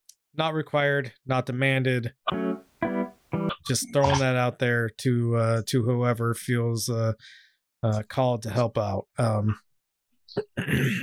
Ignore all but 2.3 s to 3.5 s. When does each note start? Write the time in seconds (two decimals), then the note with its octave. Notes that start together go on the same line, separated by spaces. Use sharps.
2.32 F#3 A3 C#4
2.82 G3 B3 E4
3.33 E3 G3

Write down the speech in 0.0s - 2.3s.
not required, not demanded.